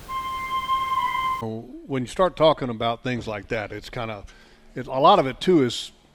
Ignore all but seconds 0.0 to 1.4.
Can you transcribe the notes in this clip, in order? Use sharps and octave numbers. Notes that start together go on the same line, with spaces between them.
C6
B5
C6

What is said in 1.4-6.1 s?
when you start talking about things like that, it's kind of it, a lot of it too is